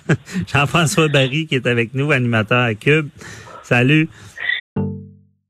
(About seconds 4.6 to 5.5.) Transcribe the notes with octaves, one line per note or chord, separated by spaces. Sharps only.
G2 D3 G3 A#3 A4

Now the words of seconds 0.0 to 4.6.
Jean-François Barry qui est avec nous, animateur à Cube. Salut.